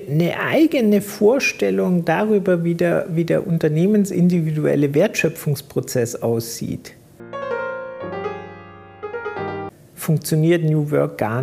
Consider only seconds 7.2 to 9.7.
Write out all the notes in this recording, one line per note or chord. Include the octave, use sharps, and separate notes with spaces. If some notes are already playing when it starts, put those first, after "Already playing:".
Already playing: A#2 F3
C#5
C5
A#4
C5
G2 F3 C#5
G4
G#4
G#4
A#4
G#4
G2 D#3 G4
G4